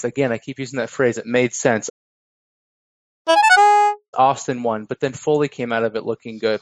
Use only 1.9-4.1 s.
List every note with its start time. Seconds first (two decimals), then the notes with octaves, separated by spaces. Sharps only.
3.28 E4
3.36 G#5
3.43 A5
3.50 F#5
3.57 G#4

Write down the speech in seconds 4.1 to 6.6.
Austin won, but then Foley came out of it looking good.